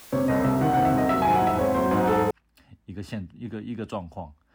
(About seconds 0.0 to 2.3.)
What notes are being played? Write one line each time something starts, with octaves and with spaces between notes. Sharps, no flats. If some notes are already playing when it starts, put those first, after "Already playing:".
C3 C#5
C2 D#5
C2 E5
D#3 F#5
C3 F#5
E5
C2 D#5
F#3 E5
G#5
G#2
F#5
E4 E5
C4 C#5
F#3 C5
G#2
A4